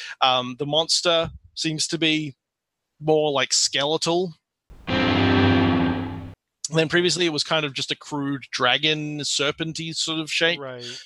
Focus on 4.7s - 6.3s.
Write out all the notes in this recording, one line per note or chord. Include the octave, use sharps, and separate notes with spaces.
E2 G2 C4